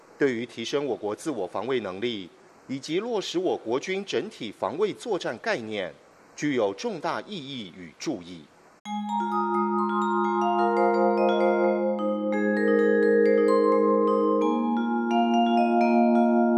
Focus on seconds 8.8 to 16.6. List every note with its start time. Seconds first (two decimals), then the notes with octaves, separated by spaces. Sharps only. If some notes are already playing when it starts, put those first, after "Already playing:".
8.85 G#3 G#5
9.09 A#5
9.20 F4
9.32 D#6
9.54 G#3 D#6
9.79 C6
9.89 F4
10.02 A#5
10.24 G#3 G#5
10.42 F5
10.59 F4 A#4
10.77 C5
10.94 G#3 C5
11.18 D#5
11.29 F4
11.41 C5
11.64 G#3
11.99 D#4
12.32 G#3 G#4
12.57 A#4
12.68 D#4
12.79 G#4
13.02 G#3 A#4
13.26 C5
13.38 D#4
13.48 C6
13.72 G#3 C6
14.07 D#4
14.41 A#3 G#5
14.77 F4
15.11 A#3 F5
15.34 F5
15.46 F4
15.57 D#5
15.81 A#3 D#5
16.15 F4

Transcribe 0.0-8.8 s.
对于提升我国自我防卫能力以及落实我国军整体防卫作战概念，具有重大意义与注意。